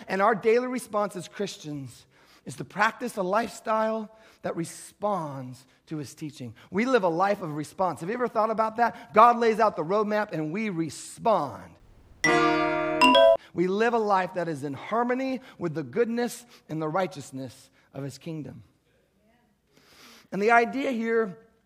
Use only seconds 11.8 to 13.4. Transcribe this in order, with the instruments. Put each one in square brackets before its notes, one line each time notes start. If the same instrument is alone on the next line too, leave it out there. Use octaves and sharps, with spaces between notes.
[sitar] D#3 A#3 F4 [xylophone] B6
[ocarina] C4 [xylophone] B5 F7
[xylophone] C#5 [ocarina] E5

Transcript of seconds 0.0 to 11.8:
And our daily response as Christians is to practice a lifestyle that responds to his teaching. We live a life of response. Have you ever thought about that? God lays out the roadmap and we respond.